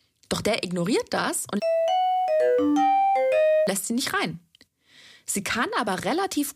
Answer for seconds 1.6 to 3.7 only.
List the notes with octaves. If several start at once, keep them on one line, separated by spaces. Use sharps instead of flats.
E5
F#5
D#5
B4
D4
G5
C5
D#5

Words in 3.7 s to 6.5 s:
lässt sie nicht rein. Sie kann aber relativ